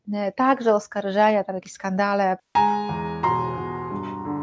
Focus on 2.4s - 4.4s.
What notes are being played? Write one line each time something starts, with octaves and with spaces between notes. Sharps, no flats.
G#3 G#5 A#5
E2
B2 A#5 C6
B2
G2
D3